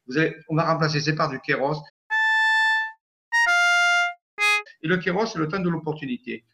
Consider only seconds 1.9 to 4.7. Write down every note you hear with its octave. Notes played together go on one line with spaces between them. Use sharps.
A5
A#5
F5
G#4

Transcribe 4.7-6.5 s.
Et le kéros, c'est le temps de l'opportunité.